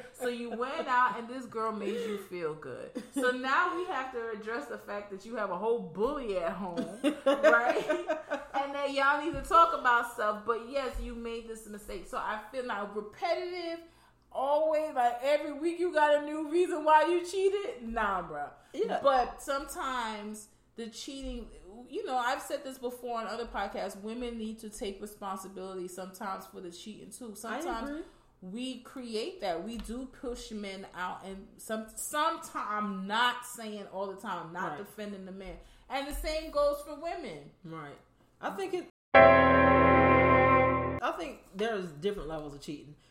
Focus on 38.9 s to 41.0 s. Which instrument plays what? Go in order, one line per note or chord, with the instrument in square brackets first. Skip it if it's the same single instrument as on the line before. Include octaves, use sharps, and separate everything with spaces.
[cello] E2 B2 [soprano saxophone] C4 [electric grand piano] C#5 E5 G5